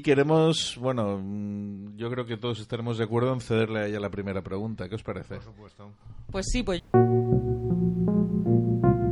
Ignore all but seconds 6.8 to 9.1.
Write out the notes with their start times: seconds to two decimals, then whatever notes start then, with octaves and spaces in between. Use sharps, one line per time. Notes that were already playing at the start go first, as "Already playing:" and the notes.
6.94 A#2 F#4
7.32 C2
7.70 F3
8.08 G#3
8.46 A#2 F4
8.83 C2 F4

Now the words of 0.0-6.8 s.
queremos, bueno, mm, yo creo que todos estaremos de acuerdo en cederle a ella la primera pregunta. ¿Qué os parece? Por supuesto. Pues sí, pues